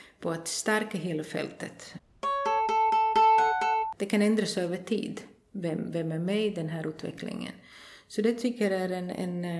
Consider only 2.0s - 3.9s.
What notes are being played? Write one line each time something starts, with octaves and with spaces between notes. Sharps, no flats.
C#5
A4
A4
A4
A4
F#5
A4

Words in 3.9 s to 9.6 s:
Det kan ändras över tid, vem, vem är med i den här utvecklingen. Så det tycker jag är en, en,